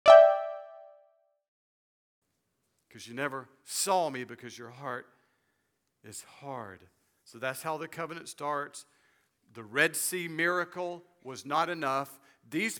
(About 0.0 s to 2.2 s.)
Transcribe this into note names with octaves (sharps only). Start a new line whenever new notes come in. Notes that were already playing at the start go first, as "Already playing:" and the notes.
D5 E5 G5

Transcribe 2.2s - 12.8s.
because you never saw me because your heart is hard. So that's how the covenant starts. The Red Sea miracle was not enough. These